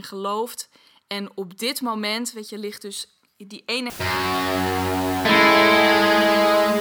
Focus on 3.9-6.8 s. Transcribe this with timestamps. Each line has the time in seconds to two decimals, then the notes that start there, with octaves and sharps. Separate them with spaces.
4.00 F#2
5.25 G#3 A3 E4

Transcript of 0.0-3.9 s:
geloofd. En op dit moment, weet je, ligt dus die ene